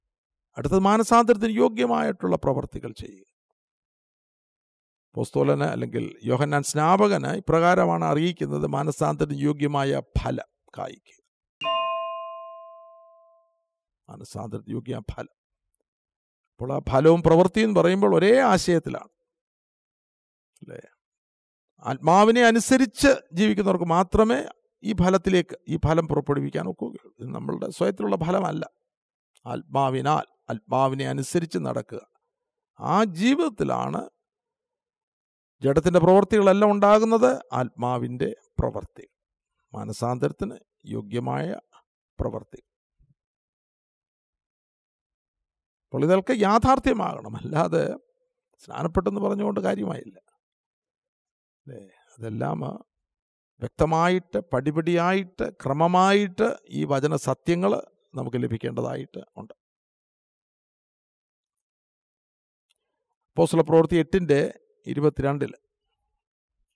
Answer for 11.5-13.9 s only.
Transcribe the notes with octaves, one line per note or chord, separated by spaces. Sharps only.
E5 C6 D#7 F7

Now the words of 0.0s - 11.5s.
അടുത്തത് മാനസാന്തരത്തിന് യോഗ്യമായിട്ടുള്ള പ്രവർത്തികൾ ചെയ്യുക. പോസ്തോലന് അല്ലെങ്കിൽ യോഹന്നാൻ സ്നാപകന് ഇപ്രകാരമാണ് അറിയിക്കുന്നത് മാനസാന്തരത്തിന് യോഗ്യമായ ഫലം കായ്ക്കുക.